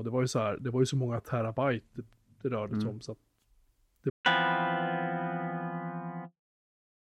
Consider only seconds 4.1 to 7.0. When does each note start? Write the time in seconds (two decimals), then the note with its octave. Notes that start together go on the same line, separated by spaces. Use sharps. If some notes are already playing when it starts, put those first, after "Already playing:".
4.26 E3 F3 B3 C4 B4